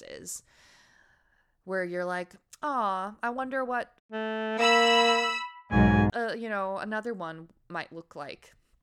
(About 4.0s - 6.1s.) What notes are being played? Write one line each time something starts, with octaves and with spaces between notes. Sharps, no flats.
A3
A#3 B5 E6
B1 G#2 G#5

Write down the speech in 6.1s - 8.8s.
uh, you know, another one might look like."